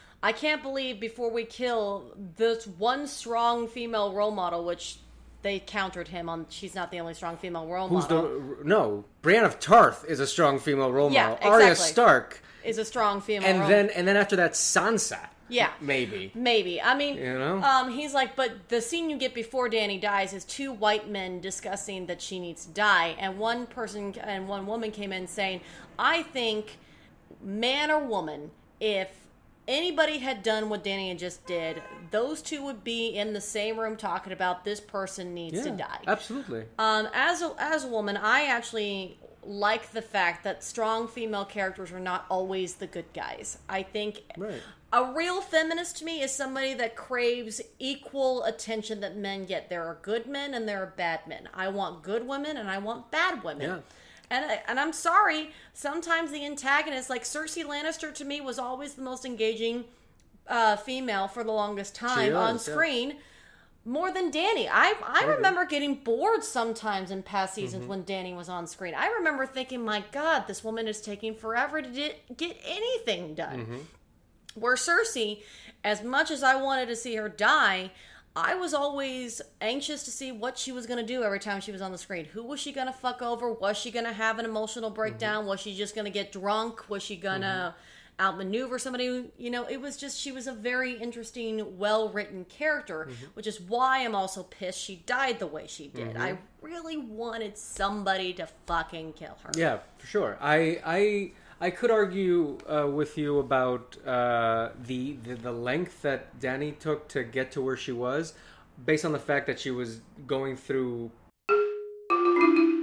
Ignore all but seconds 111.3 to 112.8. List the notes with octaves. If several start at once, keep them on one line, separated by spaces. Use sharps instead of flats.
G#4
F4
F4
D4
E4
E4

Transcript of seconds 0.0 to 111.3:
"I can't believe before we kill this one strong female role model, which they countered him on she's not the only strong female role Who's model. the no? Brienne of Tarth is a strong female role Yeah, model. Arya. Stark, is a strong female and role then and then after that, Sansa. Yeah. maybe. Maybe. I mean, You know? um, he's like, but the scene you get before Danny dies is two white men discussing that she needs to die, and one person and one woman came in saying, "I think, man or woman, if anybody had done what Danny just did, those two would be in the same room talking about this person needs to die." absolutely. Um, as a as a woman, I actually like the fact that strong female characters are not always the good guys. I think Right. a real feminist to me is somebody that craves equal attention that men get. There are good men and there are bad men. I want good women and I want bad women. Yeah. And, I- and I'm sorry, sometimes the antagonist, like Cersei Lannister, to me was always the most engaging uh, female for the longest time on was, yeah. screen more than Danny. I I remember getting bored sometimes in past Mm-hmm. seasons when Danny was on screen. I remember thinking, "My God, this woman is taking forever to di- get anything done." Mm-hmm. Where Cersei, as much as I wanted to see her die, I was always anxious to see what she was going to do every time she was on the screen. Who was she going to fuck over? Was she going to have an emotional breakdown? Was she just going to get drunk? Was she going to mm-hmm. outmaneuver somebody? You know, it was just she was a very interesting, well-written character, mm-hmm. which is why I'm also pissed she died the way she did. Mm-hmm. I really wanted somebody to fucking kill her. Yeah, for sure. I I I could argue uh, with you about uh, the, the the length that Danny took to get to where she was, based on the fact that she was going through